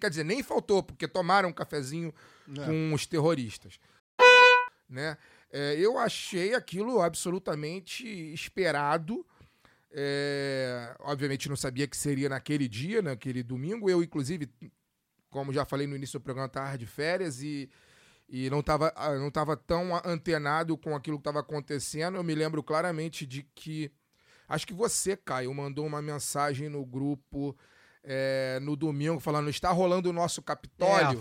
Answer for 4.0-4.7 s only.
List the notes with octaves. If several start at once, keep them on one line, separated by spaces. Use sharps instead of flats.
B4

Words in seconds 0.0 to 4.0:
Quer dizer, nem faltou, porque tomaram um cafezinho com os terroristas.